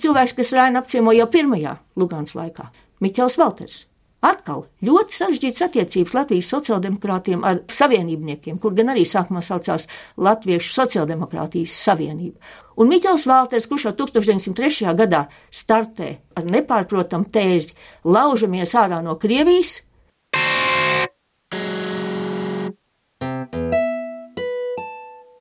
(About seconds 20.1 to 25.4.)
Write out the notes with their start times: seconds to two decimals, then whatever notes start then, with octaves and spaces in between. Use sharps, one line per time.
20.34 F#4 C5
21.53 F#3 G#3
23.21 C3
23.53 E2
23.72 E5
24.37 B4
24.77 A5